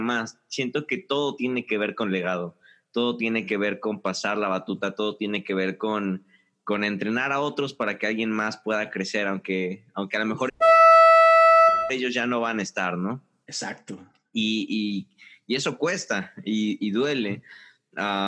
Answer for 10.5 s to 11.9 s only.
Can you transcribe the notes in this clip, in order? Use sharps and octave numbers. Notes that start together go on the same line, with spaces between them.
E5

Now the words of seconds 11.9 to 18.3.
ellos ya no van a estar, ¿no? Exacto. Y, y, eso cuesta y, duele.